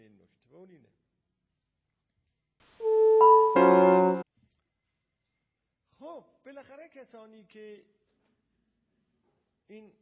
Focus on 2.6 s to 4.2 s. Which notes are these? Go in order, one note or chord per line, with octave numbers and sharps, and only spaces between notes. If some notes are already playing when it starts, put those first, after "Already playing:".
A4
B5
F#3 C#4 F4 C5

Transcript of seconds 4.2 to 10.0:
خب بالاخره کسانی که این